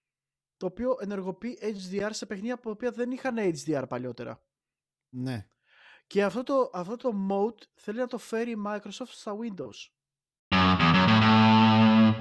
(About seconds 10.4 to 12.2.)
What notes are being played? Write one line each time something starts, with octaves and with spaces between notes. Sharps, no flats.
F#2
E2
F#2
A2
A2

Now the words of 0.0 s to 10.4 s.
το οποίο ενεργοποιεί HDR σε παιχνίδια που δεν είχαν HDR παλιότερα. Ναι. Και αυτό το, αυτό το mode θέλει να το φέρει η Microsoft στα Windows.